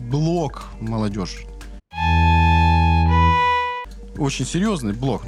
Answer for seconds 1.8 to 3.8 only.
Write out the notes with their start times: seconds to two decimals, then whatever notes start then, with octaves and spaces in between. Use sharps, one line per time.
1.94 E2 G#5 A5
3.08 B4